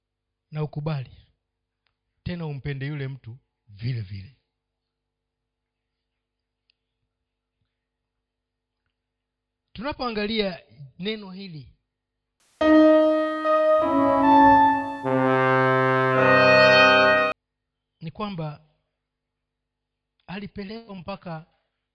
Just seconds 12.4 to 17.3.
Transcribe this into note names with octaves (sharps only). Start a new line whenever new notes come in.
D#4
D#5
C#4 E4
A5
C3
G2 C4 D#5